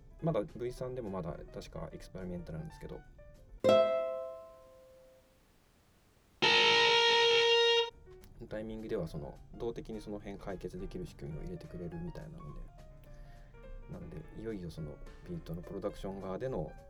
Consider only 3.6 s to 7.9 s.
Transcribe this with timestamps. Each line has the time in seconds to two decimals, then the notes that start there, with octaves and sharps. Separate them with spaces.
3.64 C5 E5
6.43 A#4 A5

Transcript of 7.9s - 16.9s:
タイミングではその動的にその辺解決できる仕組みを入れてくれるみたいなのでなのでいよいよそのビートのプロダクション側での